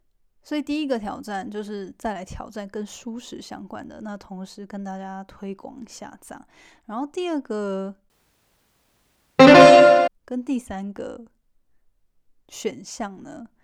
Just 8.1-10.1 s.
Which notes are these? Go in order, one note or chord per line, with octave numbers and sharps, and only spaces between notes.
C4
D4
F4